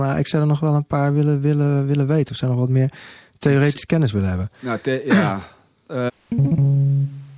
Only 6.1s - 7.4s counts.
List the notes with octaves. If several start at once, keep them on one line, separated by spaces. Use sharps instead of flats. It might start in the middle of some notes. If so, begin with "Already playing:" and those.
A#3
C#3
C#4
E3
C#3